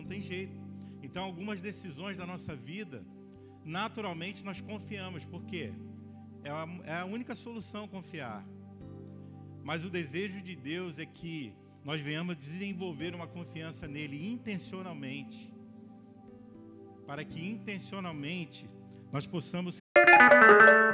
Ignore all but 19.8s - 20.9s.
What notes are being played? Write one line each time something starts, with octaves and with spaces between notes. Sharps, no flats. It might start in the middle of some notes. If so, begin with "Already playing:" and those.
F4 D5
F4
G#5
B3
B3 D5
A3
G#3 G#4
A3
D5